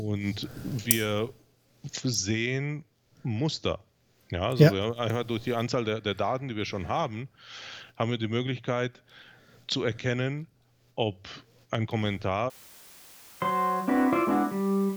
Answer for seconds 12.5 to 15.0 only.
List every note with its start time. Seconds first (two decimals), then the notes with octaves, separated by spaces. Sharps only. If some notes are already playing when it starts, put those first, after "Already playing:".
13.42 F#3 C5 C6
13.88 C4 D4 E4 F#4 B4
14.12 E4 F4 C5 D5
14.27 G#3 B3 D4 E4 F#4
14.51 G3